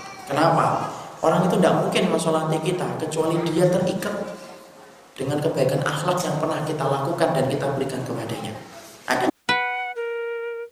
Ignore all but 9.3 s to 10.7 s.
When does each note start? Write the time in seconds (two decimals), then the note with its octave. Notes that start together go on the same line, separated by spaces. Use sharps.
9.49 B4 F#5
9.96 A#4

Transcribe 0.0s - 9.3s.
Kenapa? Orang itu tidak mungkin mensolati kita kecuali dia terikat dengan kebaikan akhlak yang pernah kita lakukan dan kita berikan kepadanya. Ada